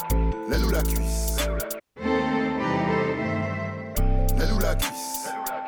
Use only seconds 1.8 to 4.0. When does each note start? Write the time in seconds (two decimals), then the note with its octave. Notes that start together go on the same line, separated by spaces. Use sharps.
2.00 D#2 D#3 A3 C4 D#4 A4 C5
2.58 E2 C3 E3 G3 D#4 G4 B4
2.87 A4 C5
3.17 G2 D#3 A3 C4 C5 E5